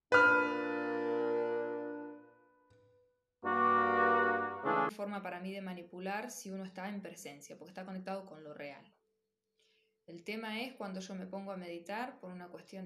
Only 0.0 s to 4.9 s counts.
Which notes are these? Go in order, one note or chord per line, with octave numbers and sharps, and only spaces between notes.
A#2 D4 B4 F6
G2 A#3 F#4
C#3 E3 G#3 A3 D4 G#4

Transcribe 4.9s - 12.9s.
forma para mí de manipular si uno está en presencia, porque está conectado con lo real. El tema es cuando yo me pongo a meditar por una cuestión